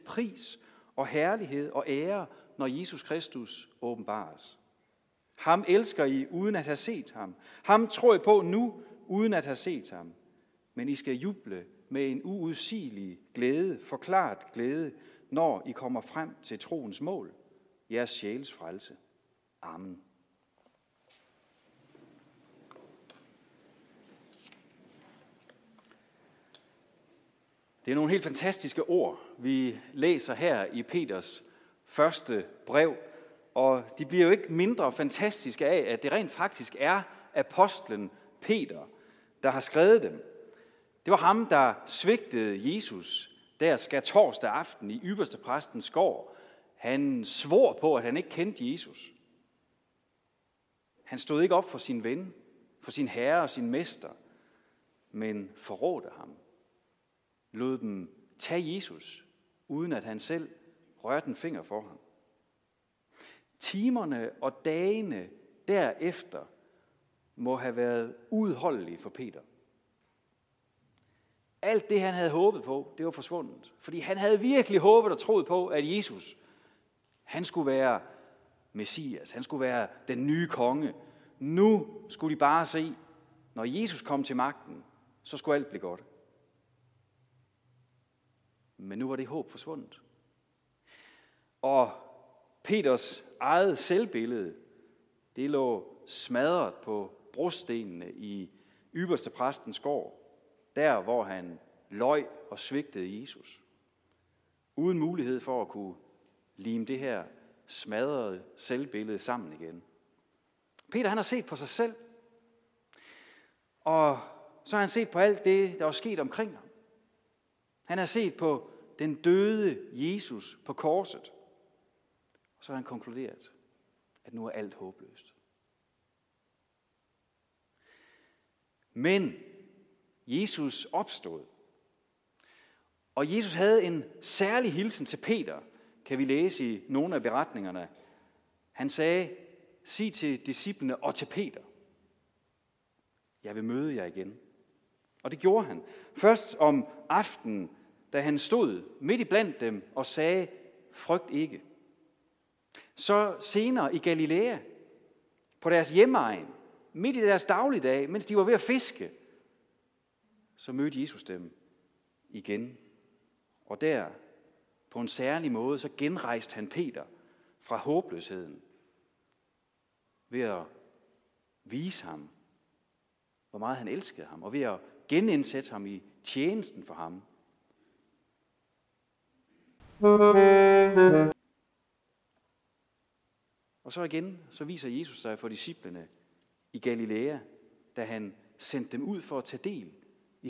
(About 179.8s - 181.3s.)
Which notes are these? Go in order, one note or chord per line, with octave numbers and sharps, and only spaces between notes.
G#3
G#3
G3
F#3
D#3